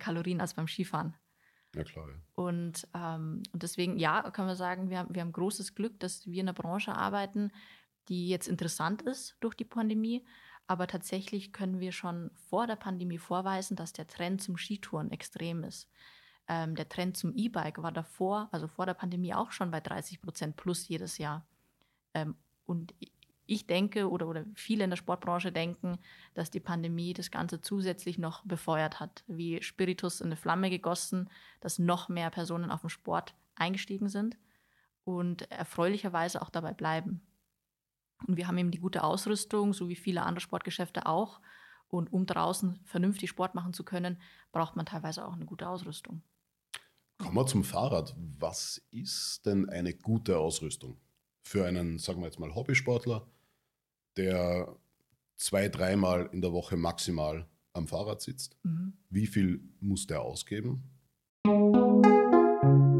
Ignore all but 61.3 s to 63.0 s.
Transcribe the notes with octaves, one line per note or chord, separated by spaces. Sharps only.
G#3
B3
G#4
F4
C#3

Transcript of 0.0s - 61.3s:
Kalorien als beim Skifahren. Ja, klar. Ja. Und, ähm, und deswegen, ja, können wir sagen, wir haben, wir haben großes Glück, dass wir in einer Branche arbeiten, die jetzt interessant ist durch die Pandemie. Aber tatsächlich können wir schon vor der Pandemie vorweisen, dass der Trend zum Skitouren extrem ist. Ähm, der Trend zum E-Bike war davor, also vor der Pandemie, auch schon bei 30 Prozent plus jedes Jahr. Ähm, und ich denke oder, oder viele in der Sportbranche denken, dass die Pandemie das Ganze zusätzlich noch befeuert hat, wie Spiritus in eine Flamme gegossen, dass noch mehr Personen auf den Sport eingestiegen sind und erfreulicherweise auch dabei bleiben. Und wir haben eben die gute Ausrüstung, so wie viele andere Sportgeschäfte auch. Und um draußen vernünftig Sport machen zu können, braucht man teilweise auch eine gute Ausrüstung. Kommen wir zum Fahrrad. Was ist denn eine gute Ausrüstung für einen, sagen wir jetzt mal, Hobbysportler, der zwei, dreimal in der Woche maximal am Fahrrad sitzt? Mhm. Wie viel muss der ausgeben,